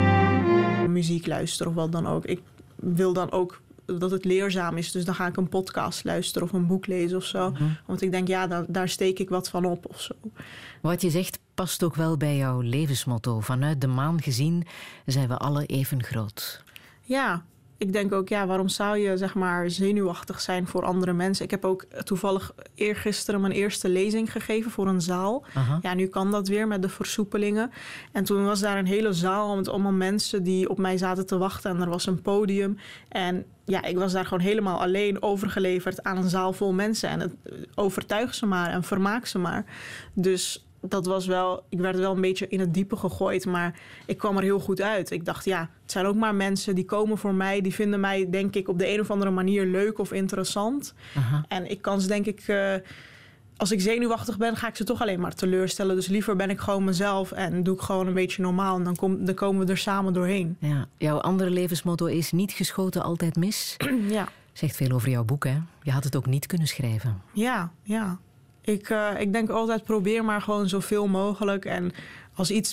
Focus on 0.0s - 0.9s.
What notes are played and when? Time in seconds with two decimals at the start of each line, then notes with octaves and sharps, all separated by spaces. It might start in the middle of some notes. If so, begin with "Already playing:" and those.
Already playing: G2 F3 C4 G4
0.45 A#2 F3 G#3 F4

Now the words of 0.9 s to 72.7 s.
muziek luisteren of wat dan ook. Ik wil dan ook dat het leerzaam is. Dus dan ga ik een podcast luisteren of een boek lezen of zo. Mm-hmm. Want ik denk, ja, daar, daar steek ik wat van op of zo. Wat je zegt past ook wel bij jouw levensmotto. Vanuit de maan gezien zijn we alle even groot. Ja, ik denk ook, ja, waarom zou je zeg maar zenuwachtig zijn voor andere mensen? Ik heb ook toevallig eergisteren mijn eerste lezing gegeven voor een zaal. Aha. Ja, nu kan dat weer met de versoepelingen. En toen was daar een hele zaal met allemaal mensen die op mij zaten te wachten. En er was een podium. En ja, ik was daar gewoon helemaal alleen overgeleverd aan een zaal vol mensen. En het, overtuig ze maar en vermaak ze maar. Dus dat was wel, ik werd wel een beetje in het diepe gegooid, maar ik kwam er heel goed uit. Ik dacht, ja, het zijn ook maar mensen die komen voor mij, die vinden mij, denk ik, op de een of andere manier leuk of interessant. Aha. En ik kan ze, denk ik, uh, als ik zenuwachtig ben, ga ik ze toch alleen maar teleurstellen. Dus liever ben ik gewoon mezelf en doe ik gewoon een beetje normaal. En dan, kom, dan komen we er samen doorheen. Ja. Jouw andere levensmotto is niet geschoten, altijd mis. ja. Zegt veel over jouw boek, hè? Je had het ook niet kunnen schrijven. Ja, ja. Ik, uh, ik denk altijd probeer maar gewoon zoveel mogelijk. En als iets